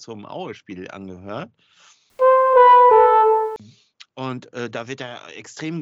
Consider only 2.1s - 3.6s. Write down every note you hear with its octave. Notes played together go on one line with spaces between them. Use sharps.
C5
B4
A4